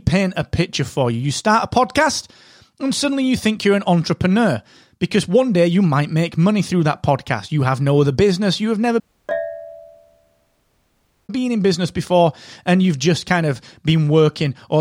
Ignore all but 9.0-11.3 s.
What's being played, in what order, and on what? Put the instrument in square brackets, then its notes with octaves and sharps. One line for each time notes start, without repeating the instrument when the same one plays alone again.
[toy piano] D5 E5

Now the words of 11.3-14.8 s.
been in business before, and you've just kind of been working, or